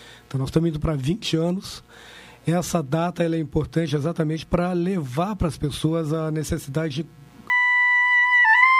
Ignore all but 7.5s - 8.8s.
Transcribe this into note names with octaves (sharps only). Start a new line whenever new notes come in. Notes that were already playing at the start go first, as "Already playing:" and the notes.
Already playing: B5
A5
B5
C6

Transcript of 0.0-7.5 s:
Então, nós estamos indo para 20 anos. Essa data é importante exatamente para levar para as pessoas a necessidade de